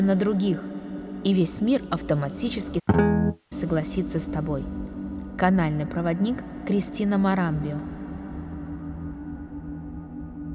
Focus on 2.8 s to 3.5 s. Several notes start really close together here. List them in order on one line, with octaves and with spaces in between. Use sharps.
G2 E2 G#3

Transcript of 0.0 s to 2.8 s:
на других, и весь мир автоматически